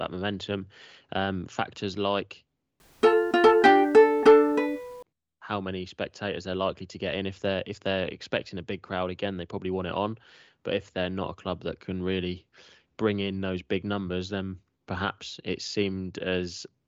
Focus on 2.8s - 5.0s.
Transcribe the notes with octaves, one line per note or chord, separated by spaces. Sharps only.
F4 A4 A5
F4
A4 A5
D4 G4 G5
A4
D4 A4 A5
B4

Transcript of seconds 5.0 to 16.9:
how many spectators they're likely to get in. If they're if they're expecting a big crowd again, they probably want it on. But if they're not a club that can really bring in those big numbers, then perhaps it seemed as